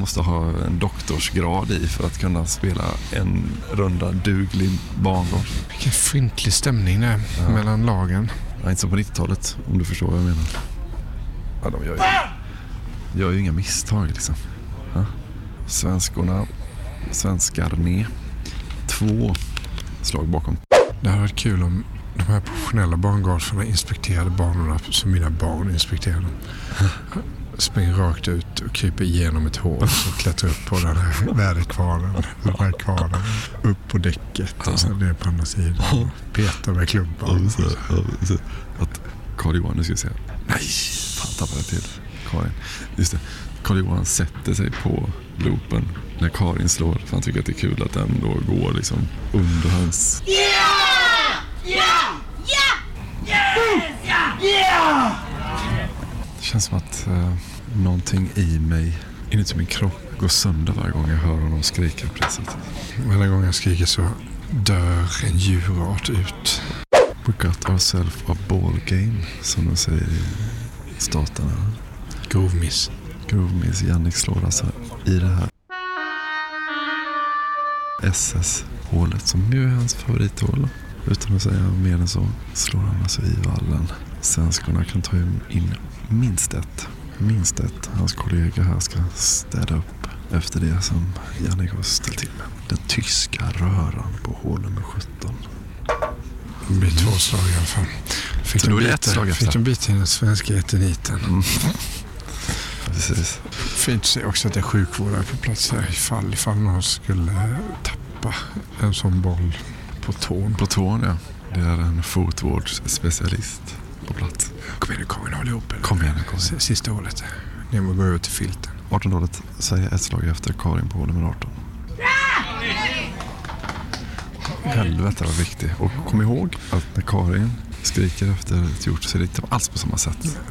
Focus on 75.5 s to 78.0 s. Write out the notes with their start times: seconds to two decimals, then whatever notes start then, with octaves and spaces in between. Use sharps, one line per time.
75.71 F#4
75.97 D#4
76.52 D#4
76.69 D4
76.87 D#4
77.05 D5
77.57 D5